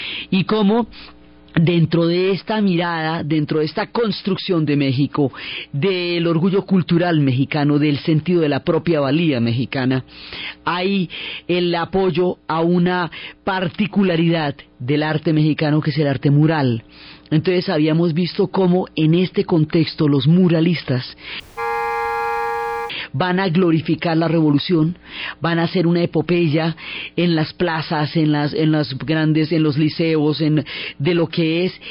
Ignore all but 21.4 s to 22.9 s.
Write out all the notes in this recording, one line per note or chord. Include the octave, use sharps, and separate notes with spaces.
A#4 G#5 C6 D6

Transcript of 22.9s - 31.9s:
van a glorificar la revolución, van a hacer una epopeya en las plazas, en las, en las grandes, en los liceos, en, de lo que es